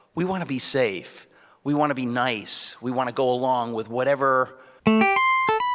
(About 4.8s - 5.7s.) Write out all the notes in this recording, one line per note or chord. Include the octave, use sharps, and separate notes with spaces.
A3
G4
C6
A4
B5